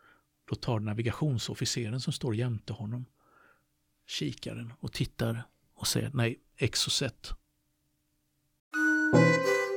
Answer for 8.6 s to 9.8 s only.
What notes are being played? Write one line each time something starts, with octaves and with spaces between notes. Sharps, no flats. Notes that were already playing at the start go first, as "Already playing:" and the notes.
D#4 D#6 F#6
B2 E3 C#4 B4 C5
G4 B4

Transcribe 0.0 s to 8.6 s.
Då tar navigationsofficeren som står jämte honom kikaren och tittar och säger nej, exocet.